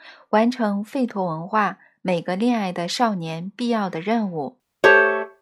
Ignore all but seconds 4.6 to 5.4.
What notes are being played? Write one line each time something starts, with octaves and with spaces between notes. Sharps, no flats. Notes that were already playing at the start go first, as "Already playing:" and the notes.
A3 G4 A4 C5 C#5